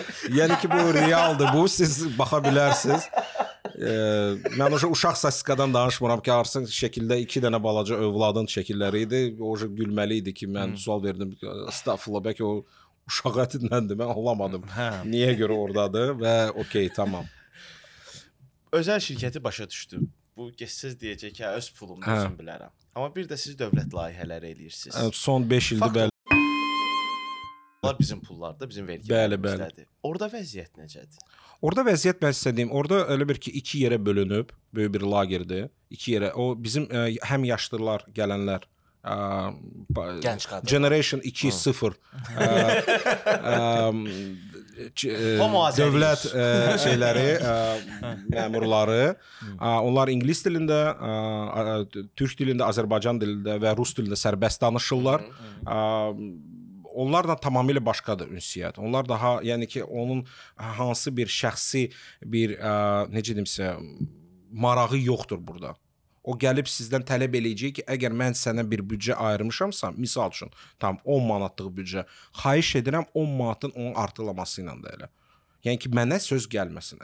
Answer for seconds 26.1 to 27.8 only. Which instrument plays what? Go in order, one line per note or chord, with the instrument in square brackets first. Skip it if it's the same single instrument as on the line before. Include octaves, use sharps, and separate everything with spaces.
[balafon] D4 [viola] C6 [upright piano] D#7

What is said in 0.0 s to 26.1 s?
yəni ki bu realdır. Bu siz baxa bilərsiniz. Mən o uşaq statistikadan danışmıram ki, arsın şəkildə 2 dənə balaca övladın şəkilləri idi. O gülməli idi ki, mən sual verdim. Estağfurullah, bəlkə o uşaq ətindəndir. Mən anlamadım. Niyə görə ordadır və okey, tamam. özəl şirkəti başa düşdü. Bu keçsiz deyəcək ki, hə, öz pulumu Hə. özüm bilərəm. Amma bir də siz dövlət layihələri eləyirsiniz. Ə, Son 5 ildir Fakt bəli.